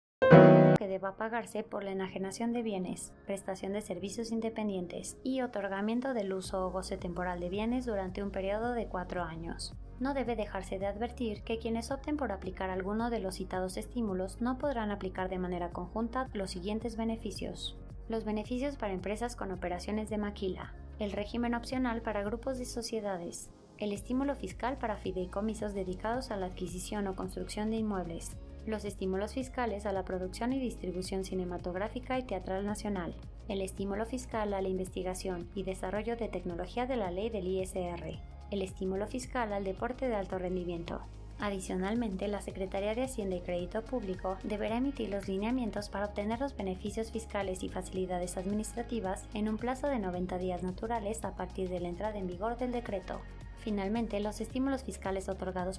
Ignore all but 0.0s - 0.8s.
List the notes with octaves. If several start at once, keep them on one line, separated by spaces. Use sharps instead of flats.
C5
D#3 F#3 B3 E4 B4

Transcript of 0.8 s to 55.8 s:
que deba pagarse por la enajenación de bienes, prestación de servicios independientes y otorgamiento del uso o goce temporal de bienes durante un periodo de cuatro años no debe dejarse de advertir que quienes opten por aplicar alguno de los citados estímulos no podrán aplicar de manera conjunta los siguientes beneficios. Los beneficios para empresas con operaciones de maquila, el régimen opcional para grupos de sociedades, el estímulo fiscal para fideicomisos dedicados a la adquisición o construcción de inmuebles, los estímulos fiscales a la producción y distribución cinematográfica y teatral nacional, el estímulo fiscal a la investigación y desarrollo de tecnología de la ley del ISR, el estímulo fiscal al deporte de alto rendimiento. Adicionalmente, la Secretaría de Hacienda y Crédito Público deberá emitir los lineamientos para obtener los beneficios fiscales y facilidades administrativas en un plazo de 90 días naturales a partir de la entrada en vigor del decreto. Finalmente, los estímulos fiscales otorgados